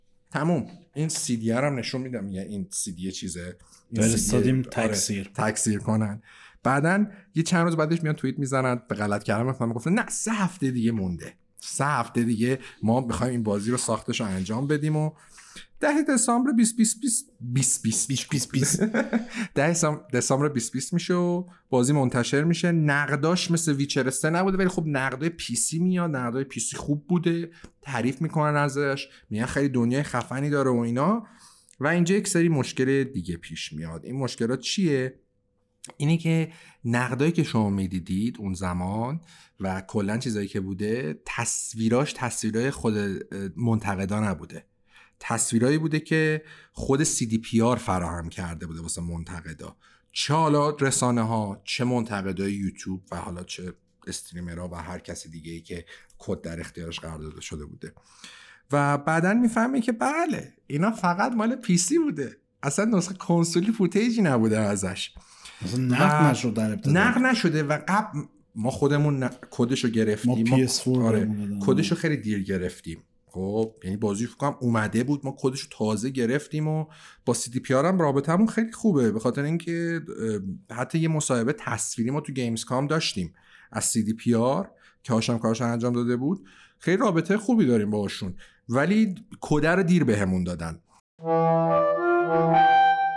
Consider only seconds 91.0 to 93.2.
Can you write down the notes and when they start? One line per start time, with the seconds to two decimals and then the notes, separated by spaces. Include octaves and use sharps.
91.21 E3
91.67 D5
91.97 F4
92.23 E3
92.53 G5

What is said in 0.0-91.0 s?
تموم. این سی دی هم نشون میدم میگه این سی دی چیزه. فرستادیم تکثیر آره، تکثیر کنن. بعدا یه چند روز بعدش میان توییت می‌زنن به غلط کردن مثلا گفتن نه سه هفته دیگه مونده. سه هفته دیگه ما می‌خوایم این بازی رو ساختش رو انجام بدیم و ده دسامبر 2020 2020 ده دسامبر 2020 میشه و بازی منتشر میشه. نقداش مثل Witcher 3 نبوده ولی خب نقدای PC میاد نقدای PC خوب بوده تعریف می‌کنن ازش میگن خیلی دنیای خفنی داره و اینا. و اینجا یک سری مشکل دیگه پیش میاد. این مشکلات چیه؟ اینه که نقدایی که شما می‌دیدید اون زمان و کلا چیزایی که بوده تصویراش تصویرای خود منتقدا نبوده. تصویرایی بوده که خود CDPR فراهم کرده بوده واسه منتقدا. چه حالا رسانه ها چه منتقدای یوتیوب و حالا چه streamer ها و هر کسی دیگه ای که کد در اختیارش قرار داده شده بوده. و بعدا می‌فهمی که بله اینا فقط مال PC بوده. اصلا نسخه کنسولی footage ی نبوده ازش. نقد نشده در نقد نشده و قبل ما خودمون کدش رو گرفتیم. ما PS4 آره کدش رو خیلی دیر گرفتیم. خب یعنی بازی فکر کنم اومده بود ما کدش رو تازه گرفتیم و با CDP هم رابطمون خیلی خوبه. به خاطر اینکه حتی یه مصاحبه تصویری ما تو Gamescom داشتیم از CDPR که هاشم کارش انجام داده بود. خیلی رابطه خوبی داریم باشون ولی کد رو دیر بهمون دادن